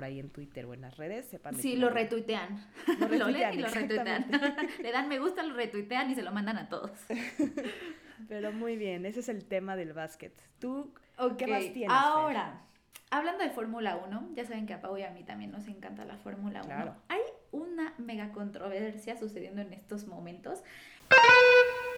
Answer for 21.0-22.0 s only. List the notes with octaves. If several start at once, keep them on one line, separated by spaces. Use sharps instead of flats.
C5
A#5
A#4
B4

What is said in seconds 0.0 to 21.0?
ahí en Twitter o en las redes, sepan Sí, lo retuitean. Lo Lo, leen retuitean, y lo retuitean. Le dan me gusta, lo retuitean y se lo mandan a todos. Pero muy bien, ese es el tema del básquet. ¿Tú qué más tienes? Fer? Ahora, hablando de Fórmula 1, ya saben que a Pau y a mí también nos encanta la Fórmula 1. Claro. Hay una mega controversia sucediendo en estos momentos